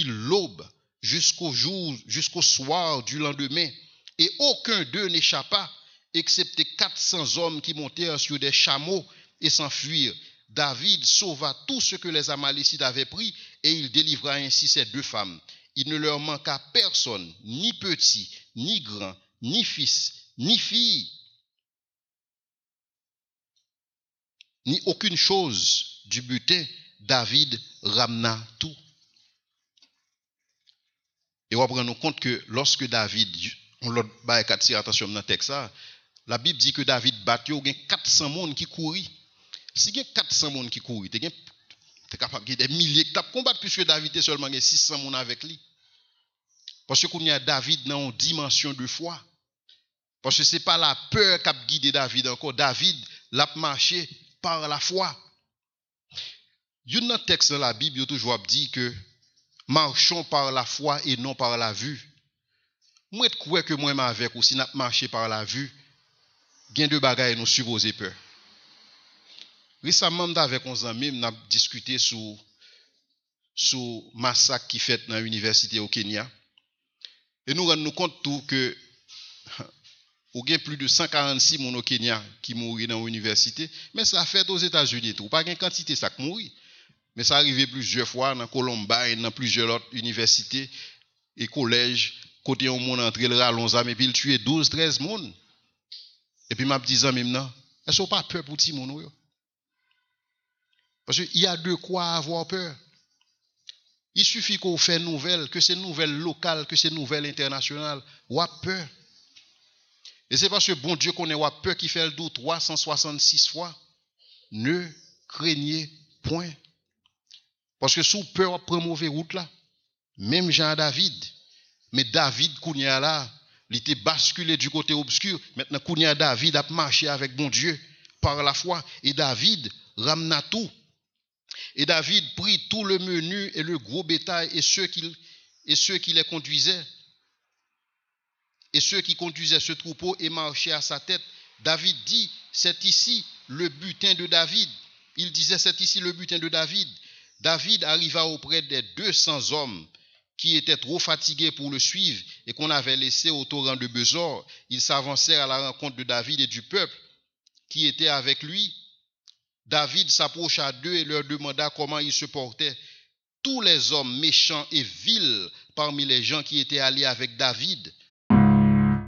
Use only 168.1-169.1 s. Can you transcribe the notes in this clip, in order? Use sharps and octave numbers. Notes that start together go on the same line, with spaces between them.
C#2 G#2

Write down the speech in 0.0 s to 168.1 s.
l'aube jusqu'au jour, jusqu'au soir du lendemain, et aucun d'eux n'échappa, excepté 400 hommes qui montèrent sur des chameaux et s'enfuirent. David sauva tout ce que les Amalécites avaient pris, et il délivra ainsi ces deux femmes il ne leur manqua personne, ni petit, ni grand, ni fils, ni fille, ni aucune chose du butin. David ramena tout. Et on va prendre compte que lorsque David, on l'a attention dans le texte, la Bible dit que David battu, il y a 400 personnes qui courent. Si il y a 400 personnes qui courent, tu es capable de des milliers qui combattre puisque David est seulement 600 personnes avec lui. Parce qu'il y a David dans une dimension de foi. Parce que ce n'est pas la peur qui a guidé David encore. David l'a marché par la foi. Il y a un texte dans la Bible, il toujours dit que marchons par la foi et non par la vue. Moi, je crois que moi, avec aussi, n'a marché par la vue, gain de bagaille nous supposer peur. Récemment, avec 11 amis, on a discuté sur, sur massacre qui fait dans l'université au Kenya. Et nous rendons compte tout que il y a plus de 146 personnes au Kenya qui mourent dans l'université, mais ça fait aux États-Unis tout. Pas une quantité ça qui mourit. Mais ça arrivé plusieurs fois dans Columbine, dans plusieurs autres universités et collèges, côté on monde entré le et puis il tué 12 13 personnes. Et puis m'a dit non, est-ce pas peur pour ti monde Parce qu'il y a de quoi avoir peur. Il suffit qu'on fait nouvelles, que ces nouvelles locales, que ces nouvelles internationales, ou a peur. Et c'est parce que bon Dieu connaît ou peur qui fait le doute 366 fois. Ne craignez point. Parce que sous peur, prend mauvaise route là. Même Jean David. Mais David, Kounia là, il était basculé du côté obscur. Maintenant, Kounia David a marché avec bon Dieu par la foi. Et David ramena tout. Et David prit tout le menu et le gros bétail et ceux qui, et ceux qui les conduisaient. Et ceux qui conduisaient ce troupeau et marchaient à sa tête. David dit, c'est ici le butin de David. Il disait, c'est ici le butin de David. David arriva auprès des 200 hommes qui étaient trop fatigués pour le suivre et qu'on avait laissés au torrent de Besor. Ils s'avancèrent à la rencontre de David et du peuple qui était avec lui. David s'approcha d'eux et leur demanda comment ils se portaient. Tous les hommes méchants et vils parmi les gens qui étaient allés avec David,